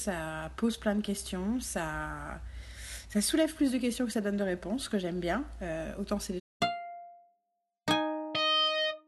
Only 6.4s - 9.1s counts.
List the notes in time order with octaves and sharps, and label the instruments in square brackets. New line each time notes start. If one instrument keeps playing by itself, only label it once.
[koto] F5
D#4 G#5
[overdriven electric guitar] D#5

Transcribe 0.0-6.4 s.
ça pose plein de questions, ça ça soulève plus de questions que ça donne de réponses, que j'aime bien. Euh, autant c'est des